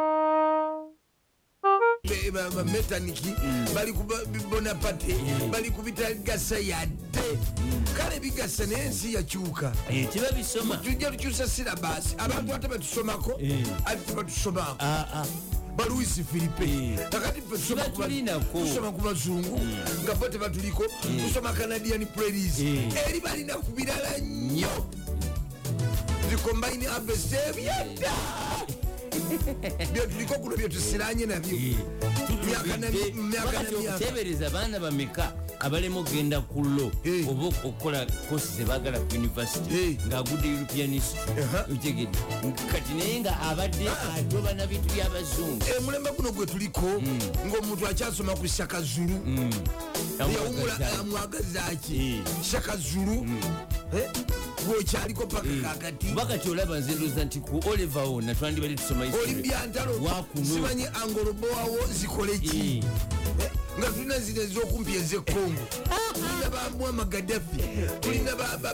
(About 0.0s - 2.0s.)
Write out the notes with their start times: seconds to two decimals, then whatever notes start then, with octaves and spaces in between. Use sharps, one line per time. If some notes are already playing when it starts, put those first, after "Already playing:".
Already playing: D#4
1.64 G4
1.80 A#4